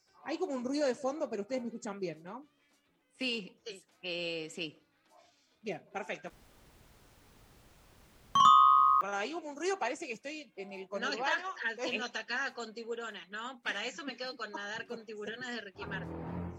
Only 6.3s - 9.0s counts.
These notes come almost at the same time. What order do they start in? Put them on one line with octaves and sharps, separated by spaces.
C#6 C6 D#6